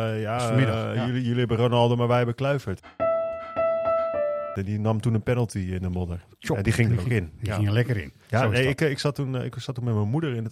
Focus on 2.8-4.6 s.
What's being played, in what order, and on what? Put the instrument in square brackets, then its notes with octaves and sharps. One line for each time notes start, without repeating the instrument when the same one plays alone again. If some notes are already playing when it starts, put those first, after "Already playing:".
[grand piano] E5
E5
E5
D5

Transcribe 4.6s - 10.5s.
En die nam toen een penalty in de modder. Tjop, Ja, die ging er ook in. Die ja. ging er lekker in. Ja, nee, ik, eh, ik, zat toen, ik zat toen met mijn moeder in het